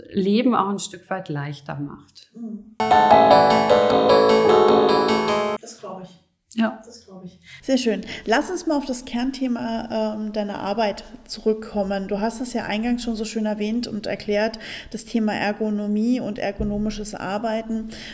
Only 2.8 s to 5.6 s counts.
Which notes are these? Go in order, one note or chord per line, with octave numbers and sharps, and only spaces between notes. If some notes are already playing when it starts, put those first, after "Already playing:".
Already playing: A3 F#5 A5
G#2 F#5 A5
A1 E5 G#5
E3 D5 F#5
A3
G#2 B4 D5
A1
B4
E3 A4 C#5
A3
G#4
G#2 F#4 A4
A1
E3
A3
G#3